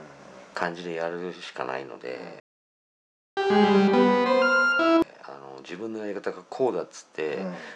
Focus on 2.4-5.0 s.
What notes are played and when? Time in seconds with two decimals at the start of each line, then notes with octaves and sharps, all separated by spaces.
3.37 G4
3.50 G#3
3.64 G3
3.93 B3
4.26 C5
4.42 F6
4.79 E4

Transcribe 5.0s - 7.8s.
あの自分のやり方がこうだっつって、うん。